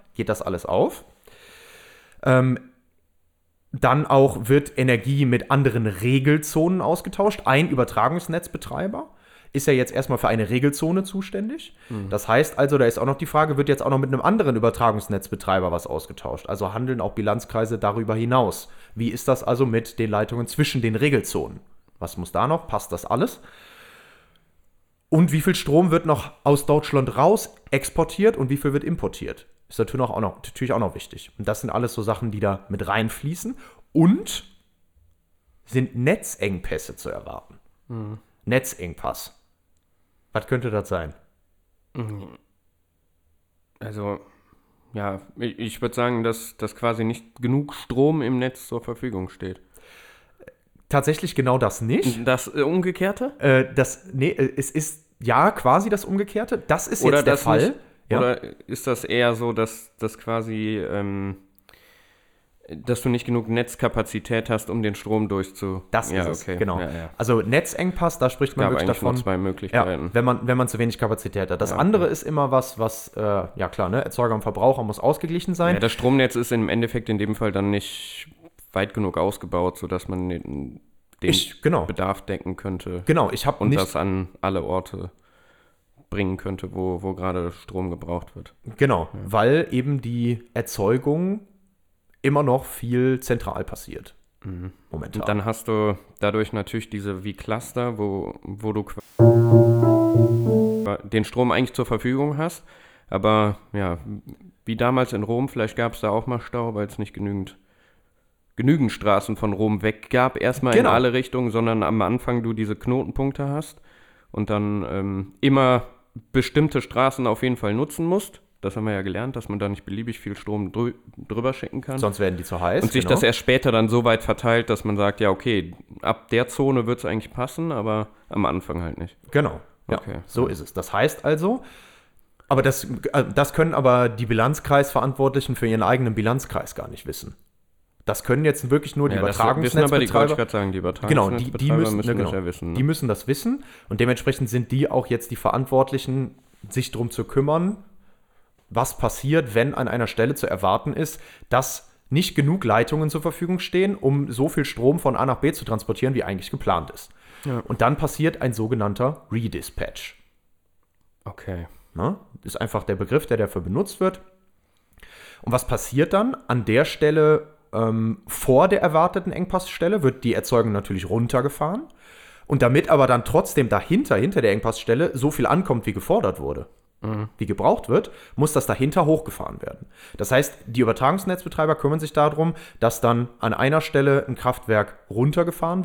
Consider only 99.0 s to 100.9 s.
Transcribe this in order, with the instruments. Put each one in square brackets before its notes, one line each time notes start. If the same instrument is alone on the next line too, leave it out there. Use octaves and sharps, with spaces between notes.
[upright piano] A#2
A#2
E4
A#2
A3